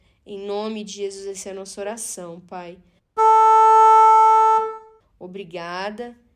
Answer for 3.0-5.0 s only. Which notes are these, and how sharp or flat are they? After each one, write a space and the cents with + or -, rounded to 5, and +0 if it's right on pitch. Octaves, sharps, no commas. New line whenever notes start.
A4 +5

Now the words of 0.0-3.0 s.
Em nome de Jesus, essa é a nossa oração, Pai.